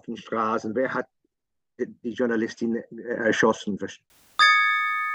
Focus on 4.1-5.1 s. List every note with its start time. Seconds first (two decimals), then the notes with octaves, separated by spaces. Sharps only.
4.39 D#6 G#6 A6 C#7